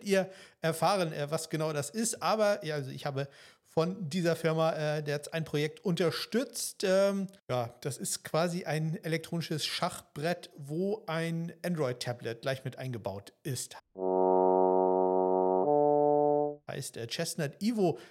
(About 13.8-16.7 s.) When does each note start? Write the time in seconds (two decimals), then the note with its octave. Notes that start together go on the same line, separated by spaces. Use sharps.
13.98 F#2
15.64 D3